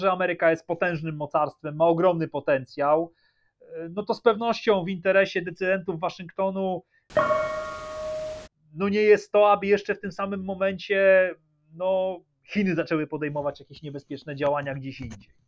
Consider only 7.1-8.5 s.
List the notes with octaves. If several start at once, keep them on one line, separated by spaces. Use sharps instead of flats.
D#5 C#6 F6